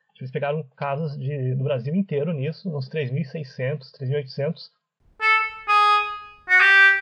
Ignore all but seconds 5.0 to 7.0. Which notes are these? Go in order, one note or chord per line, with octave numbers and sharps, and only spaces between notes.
A4
G#4
F#4
G4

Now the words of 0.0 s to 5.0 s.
Eles pegaram casos de, do Brasil inteiro nisso, uns 3.600, 3.800,